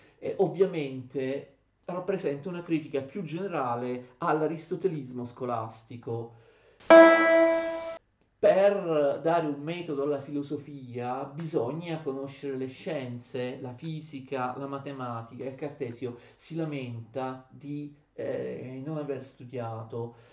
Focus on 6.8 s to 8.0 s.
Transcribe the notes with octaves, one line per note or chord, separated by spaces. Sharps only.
E4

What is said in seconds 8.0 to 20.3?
per dare un metodo alla filosofia bisogna conoscere le scienze, la fisica, la matematica e Cartesio si lamenta di eh, non aver studiato.